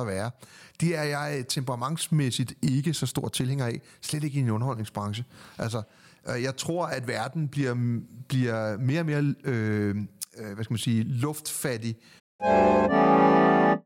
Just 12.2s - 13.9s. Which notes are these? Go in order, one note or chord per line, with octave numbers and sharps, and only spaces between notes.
D2 G2 G3 A3 C5 G#5
E3 G3 A3 B3 C#4 D5